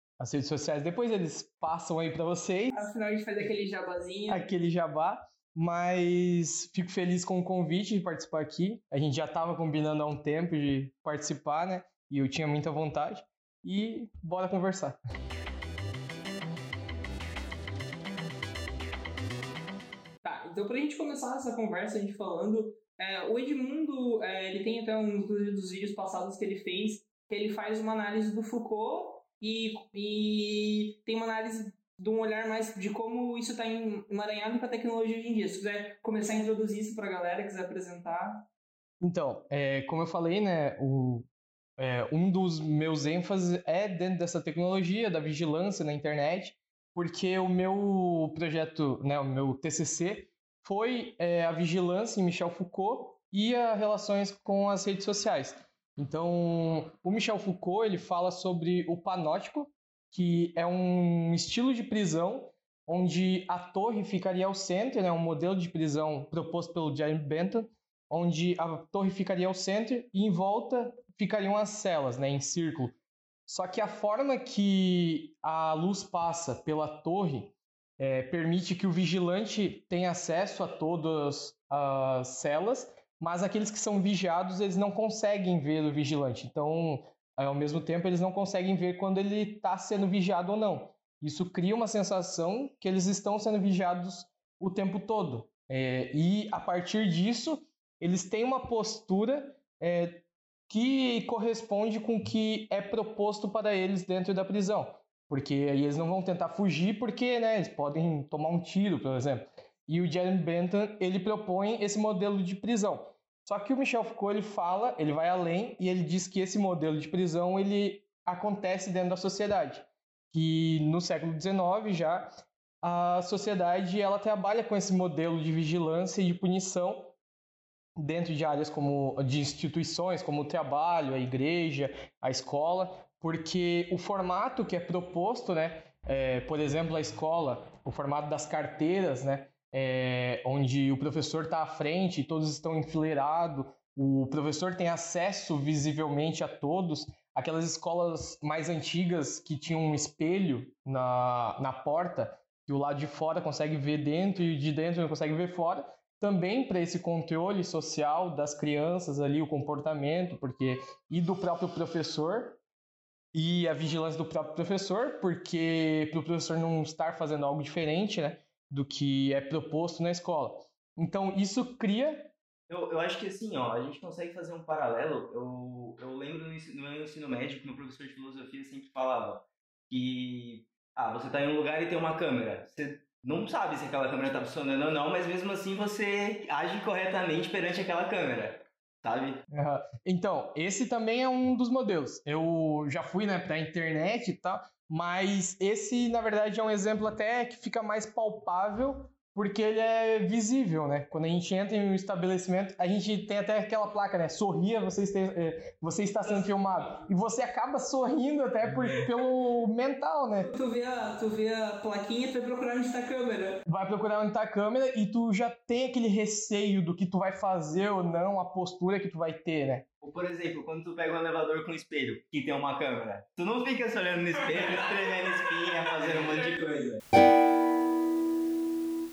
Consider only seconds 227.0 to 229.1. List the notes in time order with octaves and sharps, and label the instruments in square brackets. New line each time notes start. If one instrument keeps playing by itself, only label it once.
[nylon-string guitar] B3 E4 A#4 D5 F#5 G5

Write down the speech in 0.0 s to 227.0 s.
as redes sociais, depois eles passam aí para vocês. Afinal, a gente faz aquele jabazinho. Aquele jabá mas fico feliz com o convite de participar aqui. A gente já estava combinando há um tempo de participar, né? E eu tinha muita vontade. E bora conversar. Tá, então para a gente começar essa conversa, a gente falando, é, o Edmundo, é, ele tem até um dos vídeos passados que ele fez, que ele faz uma análise do Foucault e, e tem uma análise de um olhar mais de como isso está emaranhado com a tecnologia hoje em dia. Se quiser começar a introduzir isso para a galera, quiser apresentar. Então, é, como eu falei, né, o, é, um dos meus ênfases é dentro dessa tecnologia, da vigilância na internet, porque o meu projeto, né, o meu TCC, foi é, a vigilância em Michel Foucault e as relações com as redes sociais. Então, o Michel Foucault ele fala sobre o panótico, que é um estilo de prisão onde a torre ficaria ao centro, né, um modelo de prisão proposto pelo Jeremy Bentham, onde a torre ficaria ao centro e em volta ficariam as celas, né, em círculo. Só que a forma que a luz passa pela torre é, permite que o vigilante tenha acesso a todas as celas, mas aqueles que são vigiados eles não conseguem ver o vigilante. Então ao mesmo tempo, eles não conseguem ver quando ele está sendo vigiado ou não. Isso cria uma sensação que eles estão sendo vigiados o tempo todo. É, e a partir disso, eles têm uma postura é, que corresponde com o que é proposto para eles dentro da prisão. Porque aí eles não vão tentar fugir, porque né, eles podem tomar um tiro, por exemplo. E o Jeremy Bentham ele propõe esse modelo de prisão. Só que o Michel Foucault ele fala, ele vai além e ele diz que esse modelo de prisão ele acontece dentro da sociedade, que no século XIX já a sociedade ela trabalha com esse modelo de vigilância e de punição dentro de áreas como de instituições como o trabalho, a igreja, a escola, porque o formato que é proposto, né, é, por exemplo, a escola, o formato das carteiras, né, é, onde o professor está à frente, todos estão enfileirados, o professor tem acesso visivelmente a todos. Aquelas escolas mais antigas que tinham um espelho na, na porta, que o lado de fora consegue ver dentro e de dentro não consegue ver fora, também para esse controle social das crianças ali, o comportamento, porque e do próprio professor e a vigilância do próprio professor, porque para o professor não estar fazendo algo diferente, né? Do que é proposto na escola. Então, isso cria. Eu, eu acho que assim, ó, a gente consegue fazer um paralelo. Eu, eu lembro no ensino, no ensino médio que meu professor de filosofia sempre falava que ah, você está em um lugar e tem uma câmera. Você não sabe se aquela câmera está funcionando ou não, mas mesmo assim você age corretamente perante aquela câmera sabe? Então, esse também é um dos modelos. Eu já fui né, para a internet e tal, mas esse, na verdade, é um exemplo até que fica mais palpável porque ele é visível, né? Quando a gente entra em um estabelecimento, a gente tem até aquela placa, né? Sorria, você está, é, você está sendo filmado. E você acaba sorrindo até por, pelo mental, né? Tu vê, a, tu vê a plaquinha e vai procurar onde está a câmera. Vai procurar onde está a câmera e tu já tem aquele receio do que tu vai fazer ou não, a postura que tu vai ter, né? Ou, por exemplo, quando tu pega um elevador com espelho, que tem uma câmera, tu não fica se olhando no espelho, escrevendo espinha, fazendo um monte de coisa.